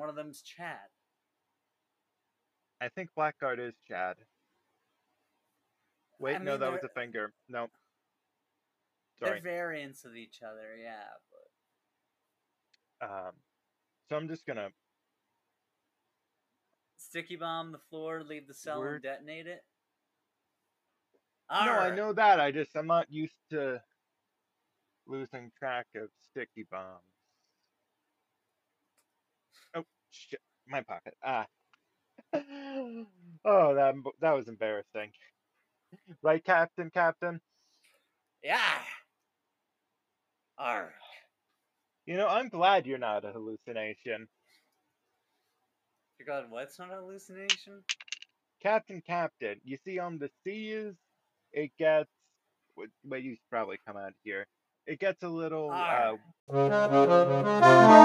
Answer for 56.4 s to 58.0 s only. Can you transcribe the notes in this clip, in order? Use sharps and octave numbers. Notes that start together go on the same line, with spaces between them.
C#3
G#3
C#3
F3
C#3
G#3
C3 F4
A3
D#4